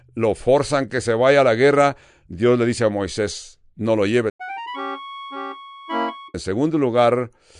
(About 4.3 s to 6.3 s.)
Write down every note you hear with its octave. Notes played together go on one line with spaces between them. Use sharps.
F#5
G5
A#5
B5
C#4 G4 C#6
C#4 G4
A#3 C#4 E4 B5
C#6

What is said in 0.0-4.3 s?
lo forzan que se vaya a la guerra. Dios le dice a Moisés, no lo lleve.